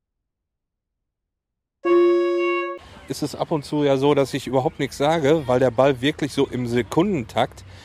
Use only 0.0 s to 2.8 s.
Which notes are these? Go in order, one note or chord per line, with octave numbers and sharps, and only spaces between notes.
F4 C#5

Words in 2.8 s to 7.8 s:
ist es ab und zu ja so, dass ich überhaupt nichts sage, weil der Ball wirklich so im Sekundentakt